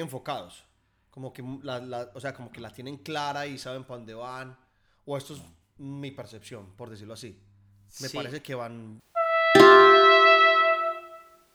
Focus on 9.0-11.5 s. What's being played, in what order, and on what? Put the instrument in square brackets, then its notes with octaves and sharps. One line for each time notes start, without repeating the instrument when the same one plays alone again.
[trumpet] E5
[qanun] F4 G4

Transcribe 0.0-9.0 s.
enfocados, como que la, la- o sea, como que la tienen clara y saben para dónde van, o esto es mi percepción, por decirlo así. Me Sí. parece que van